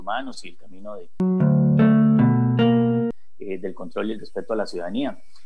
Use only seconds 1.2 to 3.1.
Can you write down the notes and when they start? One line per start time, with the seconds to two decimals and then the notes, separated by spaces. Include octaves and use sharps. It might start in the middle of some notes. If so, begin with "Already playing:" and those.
Already playing: F#3
1.40 D2
1.79 A3
2.19 B2
2.59 A#3